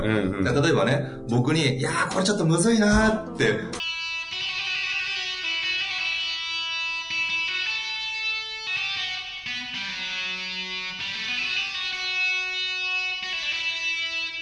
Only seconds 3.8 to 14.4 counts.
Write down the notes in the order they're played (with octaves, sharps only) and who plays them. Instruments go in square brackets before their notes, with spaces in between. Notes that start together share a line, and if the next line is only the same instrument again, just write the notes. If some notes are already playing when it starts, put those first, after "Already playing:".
Already playing: [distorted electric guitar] E4
F#4
G4
F#4
G4
F#4
G4
F#4
G4
F#4
G4
F#4
E4
F#4
G4
F#4
E4
E4
E4
F#4
A4
F#4
G4
F#4
B3
G3
F#3
G3
A3
B3
E4
F#4
G4
F#4
F#4
F#4
E4
D4
E4